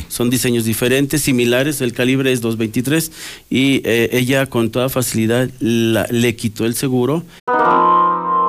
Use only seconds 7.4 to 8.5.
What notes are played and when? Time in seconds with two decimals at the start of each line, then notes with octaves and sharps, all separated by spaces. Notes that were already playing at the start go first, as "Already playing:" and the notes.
7.48 B3
7.53 D#4
7.59 A#3
7.65 F3
7.70 C4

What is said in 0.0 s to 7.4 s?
Son diseños diferentes, similares, el calibre es 223 y eh, ella con toda facilidad la- le quitó el seguro